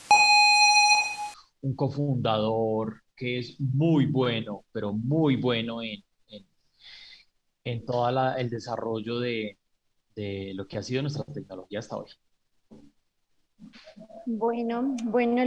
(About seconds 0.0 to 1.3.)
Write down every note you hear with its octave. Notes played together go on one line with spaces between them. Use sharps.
G#5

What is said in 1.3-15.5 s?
un cofundador que es muy bueno, pero muy bueno en, en, todo el desarrollo de, de lo que ha sido nuestra tecnología hasta hoy. Bueno, bueno